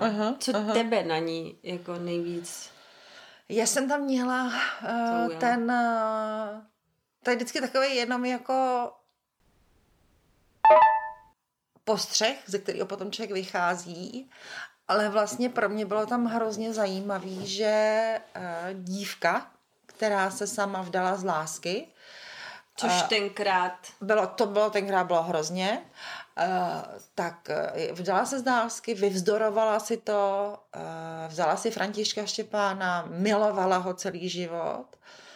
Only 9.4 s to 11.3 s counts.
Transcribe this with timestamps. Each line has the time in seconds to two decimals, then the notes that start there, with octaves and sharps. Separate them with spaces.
10.65 A5
10.70 D#5
10.76 B5
10.82 A5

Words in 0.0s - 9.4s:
Aha, Co tebe na ní jako nejvíc Já jsem tam měla uh, ten, uh, to je vždycky takový jenom jako